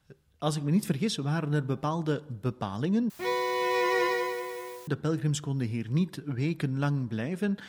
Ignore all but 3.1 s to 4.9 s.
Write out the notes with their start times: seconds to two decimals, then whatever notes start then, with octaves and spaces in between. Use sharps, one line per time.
3.20 F#4 B4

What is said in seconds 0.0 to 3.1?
Als ik me niet vergis, waren er bepaalde bepalingen.